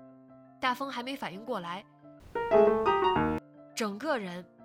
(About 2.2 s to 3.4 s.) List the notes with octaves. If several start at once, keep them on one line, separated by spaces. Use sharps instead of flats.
A#4
G#3 A3 G#4 E5
A3
G4 A#5 D#6
F#4 A#5
D#2